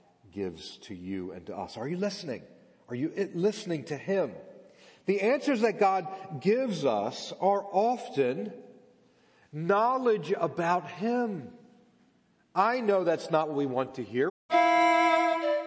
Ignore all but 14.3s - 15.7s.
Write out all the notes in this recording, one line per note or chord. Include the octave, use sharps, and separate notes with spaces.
E4 F5
D5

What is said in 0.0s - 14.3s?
gives to you and to us. Are you listening? Are you listening to Him? The answers that God gives us are often knowledge about Him. I know that's not what we want to hear.